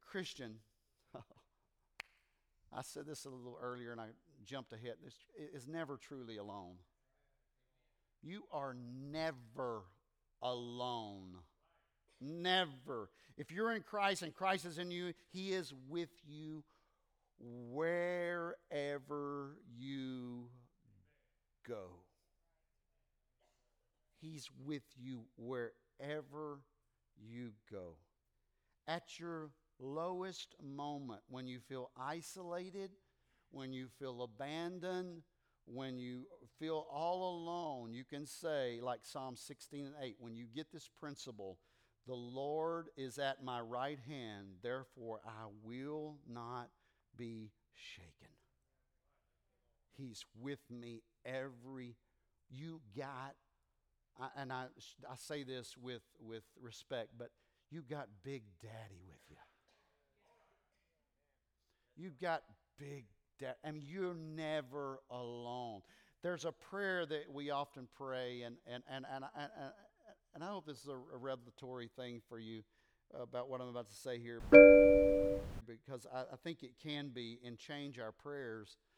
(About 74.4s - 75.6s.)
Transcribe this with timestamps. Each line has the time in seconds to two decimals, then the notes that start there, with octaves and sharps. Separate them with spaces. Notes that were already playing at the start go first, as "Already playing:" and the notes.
74.52 D4 B4 D5 D7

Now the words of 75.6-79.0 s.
because I, I, think it can be and change our prayers